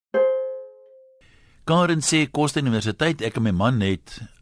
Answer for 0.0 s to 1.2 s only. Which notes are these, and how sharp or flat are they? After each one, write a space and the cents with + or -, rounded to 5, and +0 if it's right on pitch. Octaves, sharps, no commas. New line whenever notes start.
G#4 +45 C5 +0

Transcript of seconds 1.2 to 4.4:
Karen sê Koste Universiteit, ek en my man het